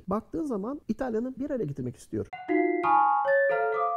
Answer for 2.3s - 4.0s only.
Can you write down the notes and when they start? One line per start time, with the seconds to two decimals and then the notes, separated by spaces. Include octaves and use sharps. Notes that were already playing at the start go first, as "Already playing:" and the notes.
2.33 F#5
2.48 D#4 F4 F#4 F5 B6 C7
2.83 G#5 A5 B5 C#6 D#6 F6
3.25 C#5 A6
3.49 A4 C5 F5 A#5 F6
3.72 F5 D6 D#6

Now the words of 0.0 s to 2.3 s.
Baktığın zaman İtalya'nın bir araya getirmek istiyor.